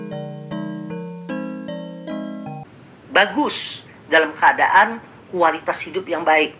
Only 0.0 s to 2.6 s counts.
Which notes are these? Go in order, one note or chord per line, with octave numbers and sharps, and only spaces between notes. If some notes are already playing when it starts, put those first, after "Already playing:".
Already playing: D3 F3 G#3 D#4 G#4 A#4
D3 D5
F3 G#3 D#4 D5
F3 A#4
G#3 C4 D#4 C5
F3 D5
G#3 C4 D#4 D#5
D3 G5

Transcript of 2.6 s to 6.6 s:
bagus, dalam keadaan kualitas hidup yang baik.